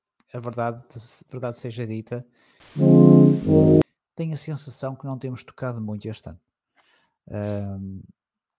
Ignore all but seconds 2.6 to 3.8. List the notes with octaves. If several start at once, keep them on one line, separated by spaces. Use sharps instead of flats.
D3 F3 G#3 C4
G#1 F#2 D#3 F#3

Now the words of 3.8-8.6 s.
tenho a sensação que não temos tocado muito este ano. Uh,